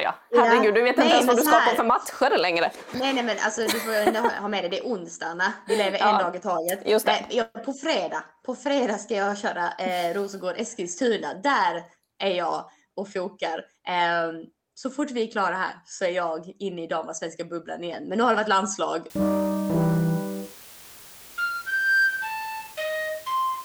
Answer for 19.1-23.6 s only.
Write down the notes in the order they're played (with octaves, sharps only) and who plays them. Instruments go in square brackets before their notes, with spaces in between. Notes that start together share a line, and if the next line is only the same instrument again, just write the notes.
[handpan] G3 D#4 D5
[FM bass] E3 [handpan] G4 B4
[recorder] F6
G6
A5
D#5
C6